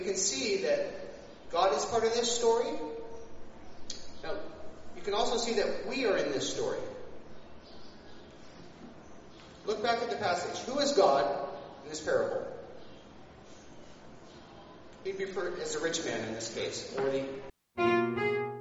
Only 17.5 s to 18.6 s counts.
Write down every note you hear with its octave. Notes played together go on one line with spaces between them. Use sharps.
B2 A#3 F4
G#4